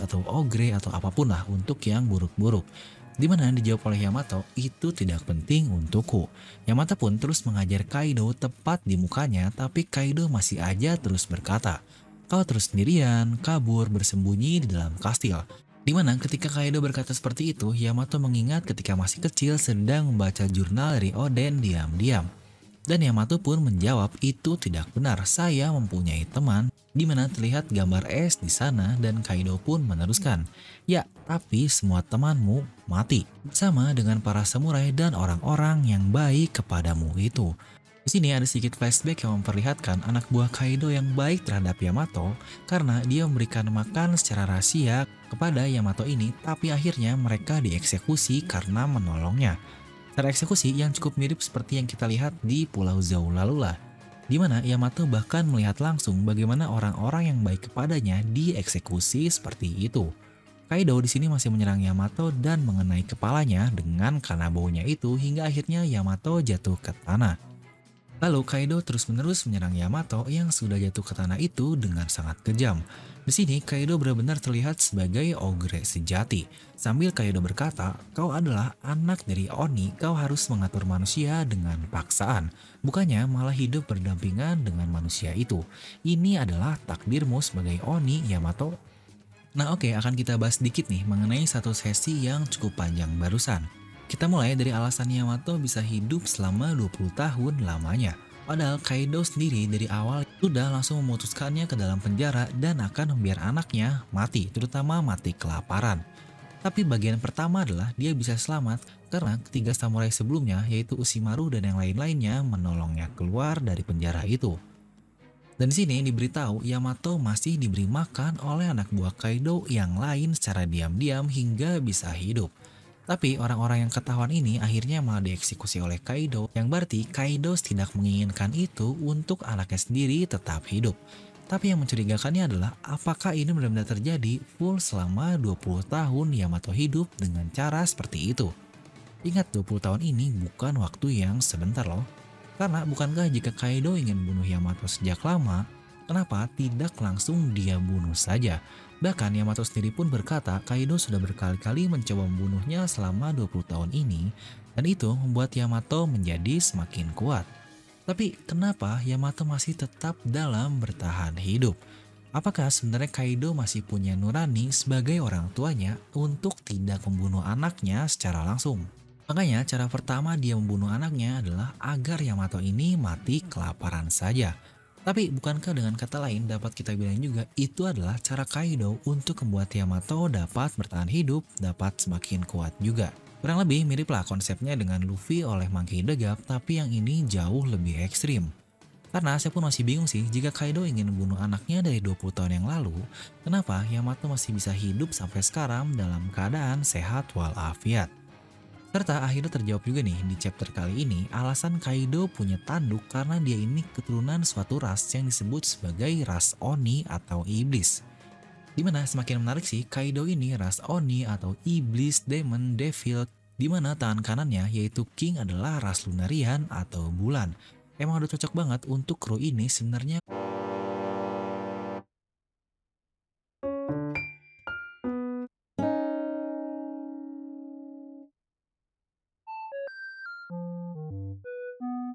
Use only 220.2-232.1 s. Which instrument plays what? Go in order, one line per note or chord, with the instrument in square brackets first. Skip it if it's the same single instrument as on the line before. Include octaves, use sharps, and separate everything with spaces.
[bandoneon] G2 A#2 G3
[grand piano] C#4
D3
D7
F6
B3
[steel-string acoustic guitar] C#4 D#4
[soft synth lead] A5
C#5
G6
F6
F3
D#3
G2
B4
B3